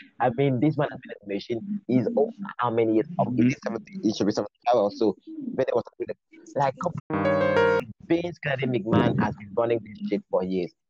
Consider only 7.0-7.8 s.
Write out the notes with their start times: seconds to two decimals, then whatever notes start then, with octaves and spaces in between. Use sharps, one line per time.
7.10 G2 D#3
7.25 C#5
7.41 C5
7.56 A#4